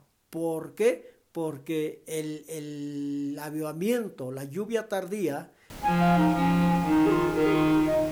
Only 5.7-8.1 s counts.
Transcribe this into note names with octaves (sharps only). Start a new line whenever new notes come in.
F3 G#5
F5
D#4
F3 C#4
D#3 D#4
G#4
F4
D#3 A#4
G#4
F4
D#4
D#5